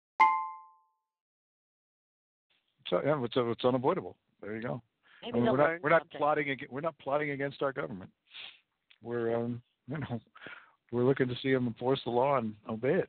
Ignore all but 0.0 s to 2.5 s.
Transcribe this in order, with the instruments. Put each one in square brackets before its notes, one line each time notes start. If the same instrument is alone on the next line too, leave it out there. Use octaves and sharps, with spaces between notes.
[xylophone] A5 C6 C7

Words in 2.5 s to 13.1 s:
So yeah, it's it's unavoidable. There you go. I mean, we're not we're not something. plotting ag- we're not plotting against our government. We're um you know we're looking to see them enforce the law and obey it.